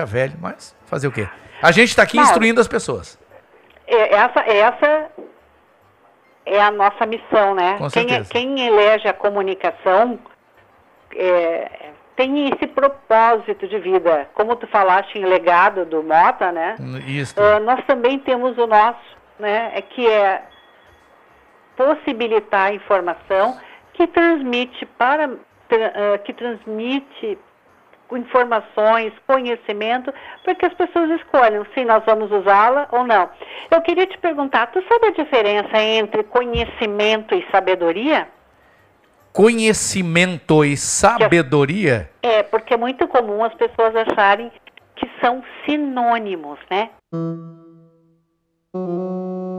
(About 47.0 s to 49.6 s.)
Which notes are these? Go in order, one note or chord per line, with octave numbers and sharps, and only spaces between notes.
E3
F#3
F3
F#3